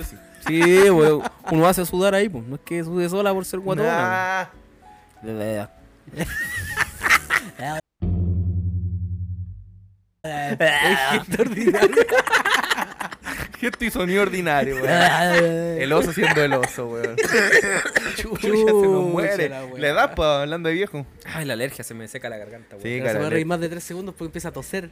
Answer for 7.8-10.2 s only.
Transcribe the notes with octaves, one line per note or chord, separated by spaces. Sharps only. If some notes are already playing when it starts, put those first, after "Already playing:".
G1 F2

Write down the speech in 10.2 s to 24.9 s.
Gesto y sonido ordinario, weón. El oso siendo el oso, weón. Chucha, se nos muere. la das, pa, hablando de viejo. Ay, la alergia se me seca la garganta, weón. Sí, Pero se cara, va a reír más de 3 segundos porque empieza a toser.